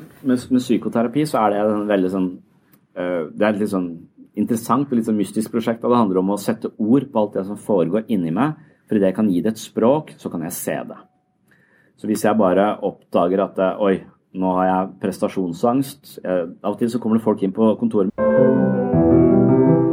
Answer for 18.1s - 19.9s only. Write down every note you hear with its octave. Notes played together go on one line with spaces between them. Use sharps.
A3 C5
C5
C3 B4
G3
B3
E2 E4
B2
G3
C3
E3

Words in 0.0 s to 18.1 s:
med, med psykoterapi, så er det en veldig sånn øh, Det er et litt sånn interessant og litt sånn mystisk prosjekt. og Det handler om å sette ord på alt det som foregår inni meg. For idet jeg kan gi det et språk, så kan jeg se det. Så hvis jeg bare oppdager at øh, oi, nå har jeg prestasjonsangst øh, Av og til så kommer det folk inn på kontoret